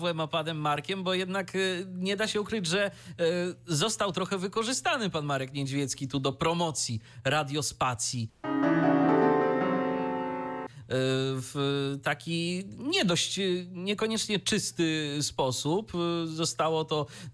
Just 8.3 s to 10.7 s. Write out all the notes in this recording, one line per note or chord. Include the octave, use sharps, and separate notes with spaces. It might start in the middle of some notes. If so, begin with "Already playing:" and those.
C#3 D#4
E3 D4 E4
C#3 E4 F#4
C4
G4 A4
C4
C4
F#3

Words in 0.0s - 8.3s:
Pawłem, a panem Markiem, bo jednak y, nie da się ukryć, że y, został trochę wykorzystany pan Marek Niedźwiecki tu do promocji radiospacji